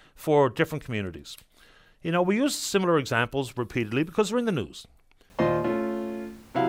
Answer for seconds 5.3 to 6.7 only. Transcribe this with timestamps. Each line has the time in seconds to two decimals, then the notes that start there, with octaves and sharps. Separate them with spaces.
5.39 D#2 A#2 F4 C5 D#5 C6
5.64 A3 C#4 F4
6.55 C3 F#3 E4 F5